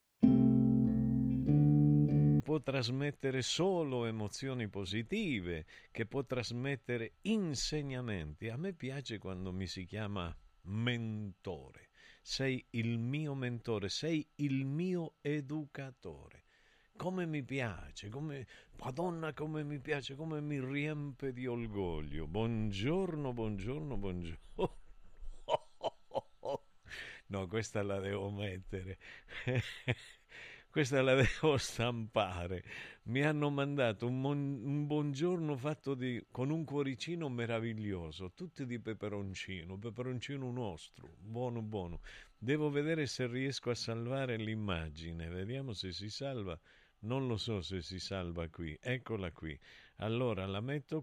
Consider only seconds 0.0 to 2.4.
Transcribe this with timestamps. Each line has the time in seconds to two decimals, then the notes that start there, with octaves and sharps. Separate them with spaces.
0.22 C2 C3 A3 C4
0.85 C2 C3
1.46 D2 D3
2.08 D2 D3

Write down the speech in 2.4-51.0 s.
può trasmettere solo emozioni positive, che può trasmettere insegnamenti. A me piace quando mi si chiama mentore. Sei il mio mentore, sei il mio educatore. Come mi piace, come, Madonna come mi piace, come mi riempie di orgoglio. Buongiorno, buongiorno, buongiorno. No, questa la devo mettere. questa la devo stampare. Mi hanno mandato un, mon- un buongiorno fatto di, con un cuoricino meraviglioso, tutti di peperoncino, peperoncino nostro, buono buono. Devo vedere se riesco a salvare l'immagine, vediamo se si salva. Non lo so se si salva qui. Eccola qui. Allora la metto